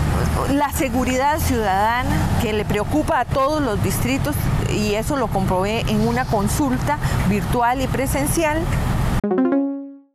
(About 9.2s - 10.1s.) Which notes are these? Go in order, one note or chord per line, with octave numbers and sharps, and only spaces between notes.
G#3
F#3
C4
F4
C#4